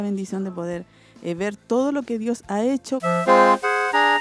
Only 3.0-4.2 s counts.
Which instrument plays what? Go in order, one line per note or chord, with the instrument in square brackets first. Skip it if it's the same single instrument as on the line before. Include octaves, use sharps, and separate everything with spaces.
[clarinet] F3 [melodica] E5
[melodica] G#3 C4 F4 [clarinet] C5
[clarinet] G#4 [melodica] C5 F#5
[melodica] D4 G#4 [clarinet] A#5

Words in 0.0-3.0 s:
bendición de poder eh, ver todo lo que Dios ha hecho.